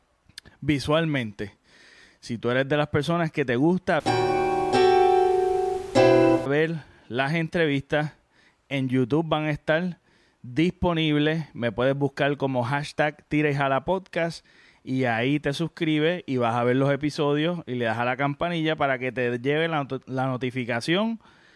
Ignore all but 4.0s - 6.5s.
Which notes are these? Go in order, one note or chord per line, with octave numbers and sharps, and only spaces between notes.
D#2 A#2 F#4 G5
F#4 G4 A4 G5
B2 D4 E4 B4 C5 G5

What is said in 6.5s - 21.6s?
ver las entrevistas, en YouTube van a estar disponibles. Me puedes buscar como hashtag Tira y Jala Podcast y ahí te suscribes y vas a ver los episodios y le das a la campanilla para que te lleve la, la notificación